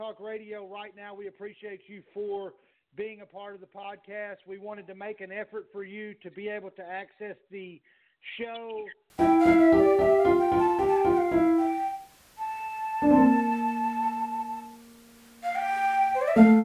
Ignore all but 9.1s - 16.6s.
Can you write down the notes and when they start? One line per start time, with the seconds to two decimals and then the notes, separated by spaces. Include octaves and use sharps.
9.19 E4 G5
9.40 F5
9.46 E4
9.59 E5
9.72 G4
9.79 D5
9.99 G4 E5
10.18 F5
10.25 F4
10.39 G5
10.52 F4
10.59 A5
10.78 G4 G5
10.87 A5
10.97 G5
11.05 F4
11.12 G5
11.18 F5
11.31 E4
11.58 G5
12.38 A5
13.02 D4
13.10 C4
13.18 A#3
15.43 F5
15.55 G5
16.15 C5
16.22 D5
16.28 E5
16.36 A3 F5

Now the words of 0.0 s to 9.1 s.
Talk Radio right now, we appreciate you for being a part of the podcast. We wanted to make an effort for you to be able to access the show